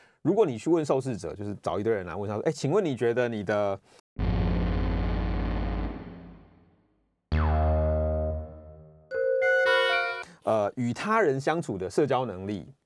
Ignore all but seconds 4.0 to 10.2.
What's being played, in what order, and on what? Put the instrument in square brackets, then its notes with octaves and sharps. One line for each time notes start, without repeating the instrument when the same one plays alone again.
[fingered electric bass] G#1 F2
[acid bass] D#2
[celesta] A#4 F#6 [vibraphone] C5
[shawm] F#5 [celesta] F#6 C7
[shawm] F#4 [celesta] A#4 B5 F6
[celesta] F5 F6 D7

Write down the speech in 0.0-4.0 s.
如果你去问受试者，就是找一堆人来问他说：“哎，请问你觉得你的